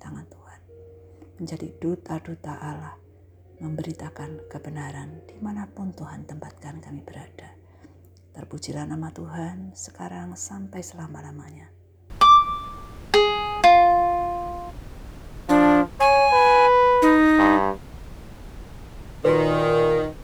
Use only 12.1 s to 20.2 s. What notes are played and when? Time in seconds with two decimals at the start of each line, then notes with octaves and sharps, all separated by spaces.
12.21 D6
13.14 G#4
13.64 F4
15.49 F3 D4
16.00 C#5 G#5
16.33 B4
17.02 D#4
17.39 G2
19.25 A#2 D#3 F#4 B4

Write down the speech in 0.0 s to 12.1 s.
tangan Tuhan, menjadi duta-duta Allah memberitakan kebenaran di mana pun Tuhan tempatkan kami berada. Terpujilah nama Tuhan sekarang sampai selama-lamanya.